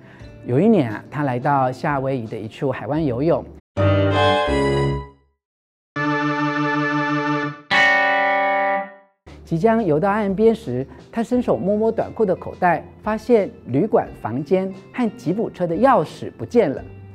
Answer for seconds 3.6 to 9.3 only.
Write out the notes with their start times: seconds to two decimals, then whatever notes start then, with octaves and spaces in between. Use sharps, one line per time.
3.77 G2 D#3 D5 D#6
4.11 A4 C5 D5 F#5 G#5
4.47 C#2 G#4 B5
5.96 D3 D4 A4
7.71 G3 C#4 F#4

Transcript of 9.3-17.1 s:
即将游到岸边时，他伸手摸摸短裤的口袋，发现旅馆房间和吉普车的钥匙不见了。